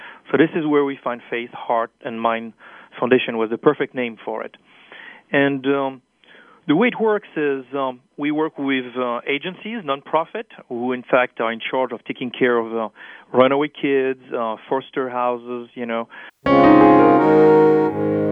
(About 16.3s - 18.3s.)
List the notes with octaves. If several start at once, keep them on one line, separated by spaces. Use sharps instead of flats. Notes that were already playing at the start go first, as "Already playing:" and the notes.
C#3 G#3 C4 C#4 F4
D#4
G#4
A#4
D#3 G#3 D#4 F#4 A#4
G#2 D#3 G#3